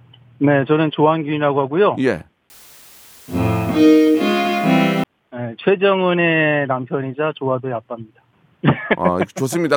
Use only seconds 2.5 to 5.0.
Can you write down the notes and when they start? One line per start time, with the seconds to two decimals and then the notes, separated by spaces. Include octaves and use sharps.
3.30 F2 A2
3.72 D#4 A#4
4.18 G#3 C#4 F4
4.62 E3 G3 C4